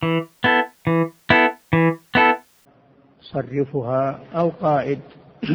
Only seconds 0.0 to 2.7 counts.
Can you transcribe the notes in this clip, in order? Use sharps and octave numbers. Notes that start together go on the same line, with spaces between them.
E3
B3 E4 A4
E3
B3 E4 A4
E3
B3 E4 A4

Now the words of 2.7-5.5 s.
يصرفها أو قائد